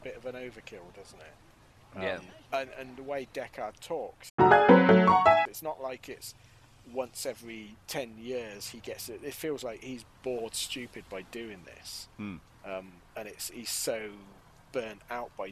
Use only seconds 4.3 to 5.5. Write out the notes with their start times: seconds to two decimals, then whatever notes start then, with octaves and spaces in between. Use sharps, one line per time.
4.38 F1 F#4 A#5
4.51 G#4 D5 F5 G#5 F#6 G#6
4.69 F#3 C4 B4 A#5
4.89 F#3 A3
5.07 F#5 A#5 C#6
5.26 E5 G#5